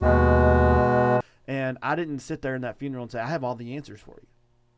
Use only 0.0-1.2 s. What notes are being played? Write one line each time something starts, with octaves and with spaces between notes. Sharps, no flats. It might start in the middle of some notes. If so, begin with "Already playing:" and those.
D#2 B2 G#3 F#4